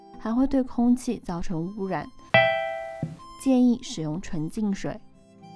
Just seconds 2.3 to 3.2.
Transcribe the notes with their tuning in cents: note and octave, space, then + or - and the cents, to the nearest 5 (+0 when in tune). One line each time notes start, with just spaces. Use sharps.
E5 +0 G5 -5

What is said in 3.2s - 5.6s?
建议使用纯净水。